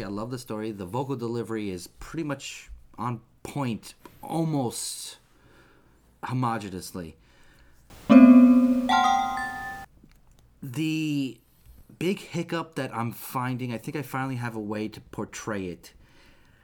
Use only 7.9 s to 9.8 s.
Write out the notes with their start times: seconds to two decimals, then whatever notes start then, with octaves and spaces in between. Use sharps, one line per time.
8.10 A3 B3 C4 C5 C#5
8.89 F#5 G5 A5 C6 F6
9.04 G5 D#6
9.37 A6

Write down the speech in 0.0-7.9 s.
I love the story. The vocal delivery is pretty much on point, almost homogeneously.